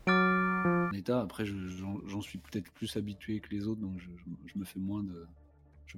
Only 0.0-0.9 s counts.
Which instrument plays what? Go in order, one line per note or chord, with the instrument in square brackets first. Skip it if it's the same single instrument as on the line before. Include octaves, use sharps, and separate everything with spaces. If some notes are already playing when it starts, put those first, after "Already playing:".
[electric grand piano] F#3 [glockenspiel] D6 F6 A6 D7
[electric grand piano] F3